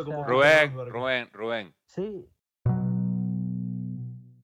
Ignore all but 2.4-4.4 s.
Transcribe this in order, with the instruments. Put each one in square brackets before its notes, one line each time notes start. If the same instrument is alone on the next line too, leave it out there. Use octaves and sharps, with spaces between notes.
[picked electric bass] B2 F#3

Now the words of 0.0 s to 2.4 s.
sea, Rubén. Rubén, Rubén, Sí.